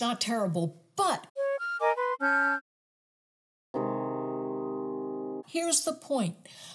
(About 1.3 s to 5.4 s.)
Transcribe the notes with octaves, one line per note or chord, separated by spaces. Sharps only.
C#5
F6
A#4 D#5 G#5 D6
B4 C6
C#4 A5 F6 G6
C3 D#3 G#3